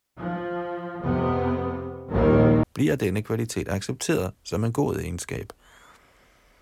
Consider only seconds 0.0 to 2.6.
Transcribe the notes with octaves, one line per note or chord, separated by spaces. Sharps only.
F3
F2 C3 B3
A#1 D#2 D#3 G3 A#3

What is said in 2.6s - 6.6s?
bliver denne kvalitet accepteret som en god egenskab.